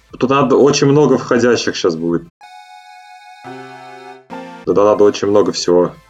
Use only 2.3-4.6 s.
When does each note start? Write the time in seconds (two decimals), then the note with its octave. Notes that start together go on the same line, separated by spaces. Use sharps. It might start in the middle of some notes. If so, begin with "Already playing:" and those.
2.41 F#5 G#5
3.44 C3 F#4
4.30 F3 A#3 C4 A#4 A5